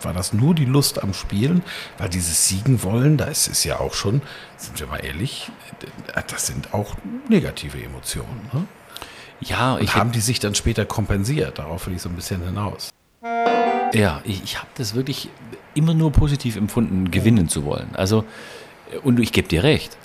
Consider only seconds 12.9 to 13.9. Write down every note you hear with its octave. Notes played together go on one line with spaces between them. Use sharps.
A#3
B3
G4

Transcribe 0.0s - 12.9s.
War das nur die Lust am Spielen? War dieses Siegen wollen? Da ist es ja auch schon, sind wir mal ehrlich, das sind auch negative Emotionen. Ne? Ja, ich haben die sich dann später kompensiert. Darauf will ich so ein bisschen hinaus.